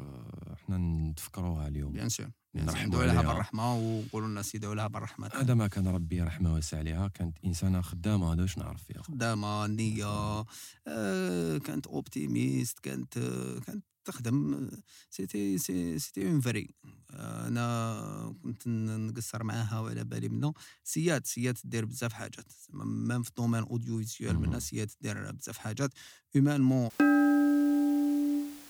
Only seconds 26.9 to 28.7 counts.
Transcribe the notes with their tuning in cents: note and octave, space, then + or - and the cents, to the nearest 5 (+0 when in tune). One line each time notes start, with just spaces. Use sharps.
D4 -25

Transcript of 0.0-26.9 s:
آه، حنا نتفكروها اليوم. bien sûr نرحموا لها. بالرحمة ونقولوا الناس يدعوا لها بالرحمة. هذا ما كان ربي يرحمها ويسع عليها. كانت إنسانة خدامة هذا واش نعرف فيها؟ خدامة نية آه، كانت optimiste كانت آه، كانت تخدم c'était c'- c'était en vrai أنا كنت نقصر معاها وعلى بالي منه سياد سياد تدير بزاف حاجات. même في domaine audiovisuel. منها سياد تدير بزاف حاجات. humainement